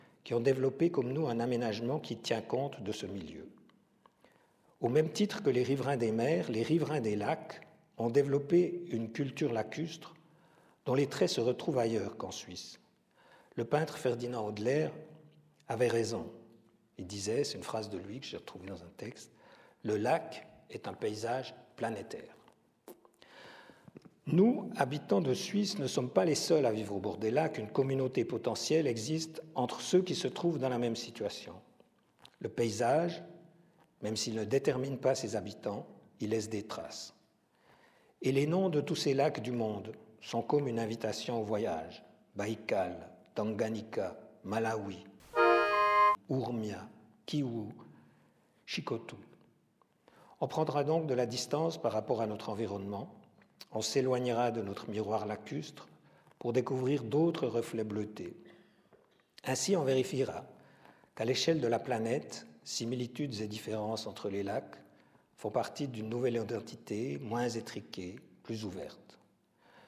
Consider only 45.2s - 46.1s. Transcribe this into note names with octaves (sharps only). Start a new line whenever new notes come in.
F4 G#4 A#4 D#5
C6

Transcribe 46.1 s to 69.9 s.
Urmia, Kiwu, Chikotu. On prendra donc de la distance par rapport à notre environnement, on s'éloignera de notre miroir lacustre pour découvrir d'autres reflets bleutés. Ainsi, on vérifiera qu'à l'échelle de la planète, similitudes et différences entre les lacs font partie d'une nouvelle identité moins étriquée, plus ouverte.